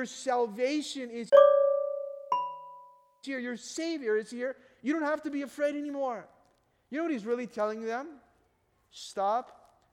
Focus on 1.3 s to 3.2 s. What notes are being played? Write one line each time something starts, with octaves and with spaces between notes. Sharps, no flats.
C#5 D5 D6
B5